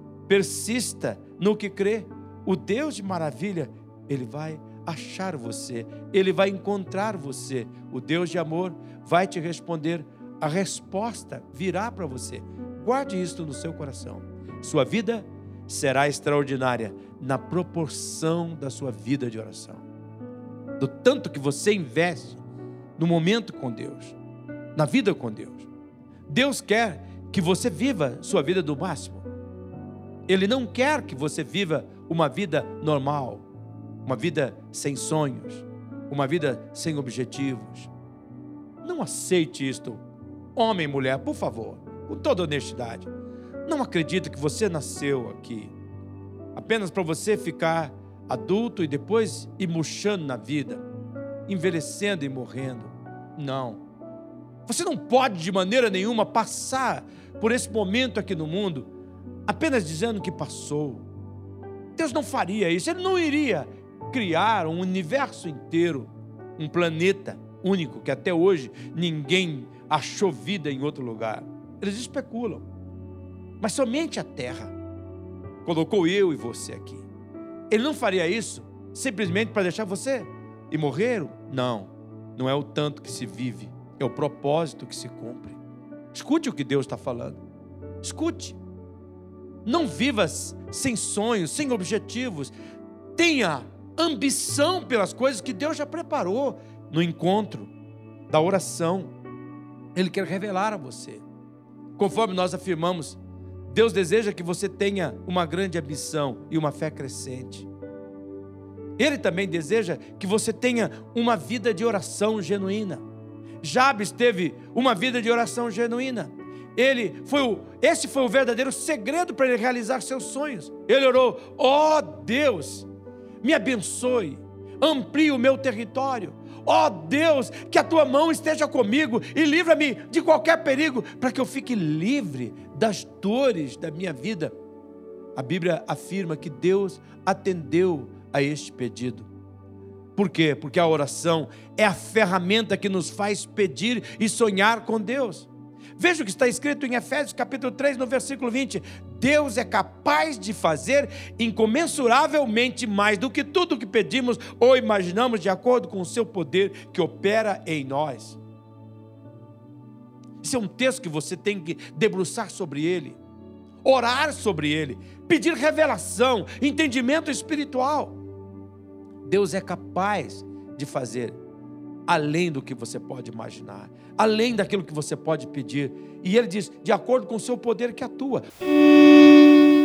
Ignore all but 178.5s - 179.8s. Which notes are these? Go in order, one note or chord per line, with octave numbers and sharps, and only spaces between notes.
D4 F#4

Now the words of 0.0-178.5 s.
Persista no que crê. O Deus de maravilha, ele vai achar você. Ele vai encontrar você. O Deus de amor vai te responder a resposta virá para você. Guarde isto no seu coração. Sua vida será extraordinária na proporção da sua vida de oração. Do tanto que você investe no momento com Deus, na vida com Deus. Deus quer que você viva sua vida do máximo. Ele não quer que você viva uma vida normal, uma vida sem sonhos, uma vida sem objetivos. Não aceite isto Homem e mulher, por favor, com toda honestidade, não acredito que você nasceu aqui apenas para você ficar adulto e depois ir murchando na vida, envelhecendo e morrendo. Não. Você não pode de maneira nenhuma passar por esse momento aqui no mundo apenas dizendo que passou. Deus não faria isso, Ele não iria criar um universo inteiro, um planeta único que até hoje ninguém achou vida em outro lugar. Eles especulam. Mas somente a Terra colocou eu e você aqui. Ele não faria isso simplesmente para deixar você e morrer? Não. Não é o tanto que se vive, é o propósito que se cumpre. Escute o que Deus está falando. Escute. Não vivas sem sonhos, sem objetivos. Tenha ambição pelas coisas que Deus já preparou no encontro da oração. Ele quer revelar a você. Conforme nós afirmamos, Deus deseja que você tenha uma grande ambição e uma fé crescente. Ele também deseja que você tenha uma vida de oração genuína. Jabes teve uma vida de oração genuína. Ele foi o, esse foi o verdadeiro segredo para ele realizar seus sonhos. Ele orou: "Ó oh Deus, me abençoe, amplie o meu território. Ó oh Deus, que a tua mão esteja comigo e livra-me de qualquer perigo, para que eu fique livre das dores da minha vida." A Bíblia afirma que Deus atendeu a este pedido. Por quê? Porque a oração é a ferramenta que nos faz pedir e sonhar com Deus. Veja o que está escrito em Efésios capítulo 3, no versículo 20. Deus é capaz de fazer incomensuravelmente mais do que tudo o que pedimos ou imaginamos, de acordo com o seu poder que opera em nós. Esse é um texto que você tem que debruçar sobre ele, orar sobre ele, pedir revelação, entendimento espiritual. Deus é capaz de fazer além do que você pode imaginar, além daquilo que você pode pedir. E ele diz: de acordo com o seu poder que atua.